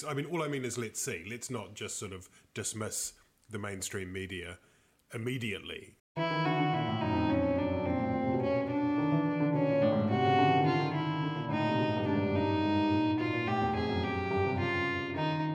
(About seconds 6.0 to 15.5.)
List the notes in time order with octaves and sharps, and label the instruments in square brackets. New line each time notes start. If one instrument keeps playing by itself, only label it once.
[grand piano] E3 [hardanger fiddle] E4
[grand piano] D#3
[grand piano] D3 [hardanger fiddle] F#4
[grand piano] D3
[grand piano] A#2 [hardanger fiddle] E4
[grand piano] A2
[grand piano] F#2 [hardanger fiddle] D#4
[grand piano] F2
[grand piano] F2 [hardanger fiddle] C#4
[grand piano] F#2 [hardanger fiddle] D4
[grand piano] F#2
[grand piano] A#2 [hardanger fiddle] C4
[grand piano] A2
A#2
C3
B2
[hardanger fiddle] C#4
D4
[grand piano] D#3
E3
D#3
D3
[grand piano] B2 [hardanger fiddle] C#4
[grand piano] A#2
[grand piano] A2 [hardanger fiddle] D4
[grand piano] G#2
A2
[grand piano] C3 [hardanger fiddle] F#4
[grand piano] C#3
D3
E3
D#3
[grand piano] D3 [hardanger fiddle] F4
[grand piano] D#3
[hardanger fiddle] E4
[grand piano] D3
A#2
[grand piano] A2 [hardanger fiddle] D#4
[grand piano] A#2
C3
B2
A2
G2
[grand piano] G#2 [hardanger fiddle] D4
[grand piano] G2
F#2
[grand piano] G2 [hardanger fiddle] D#4
[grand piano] G#2
A#2
[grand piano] B2 [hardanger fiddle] F4
[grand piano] A#2
[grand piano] A2 [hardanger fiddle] G4
[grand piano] E2
[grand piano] F2 [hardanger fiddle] G#4
[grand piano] F#2
[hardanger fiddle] G4
[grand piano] G2
C3
[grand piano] C#3 [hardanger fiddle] F4
[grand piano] D#3 [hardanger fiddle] D#4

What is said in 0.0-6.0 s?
I mean, all I mean is let's see. Let's not just sort of dismiss the mainstream media immediately.